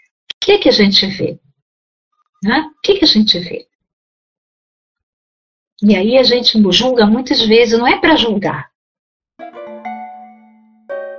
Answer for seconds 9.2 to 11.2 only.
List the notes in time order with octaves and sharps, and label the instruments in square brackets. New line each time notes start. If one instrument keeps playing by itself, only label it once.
[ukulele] E4 E5 F5
F4 B4 D5
[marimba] A3
[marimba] A3 [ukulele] F#5
[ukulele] F#4 G4 D#5 [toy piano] C#5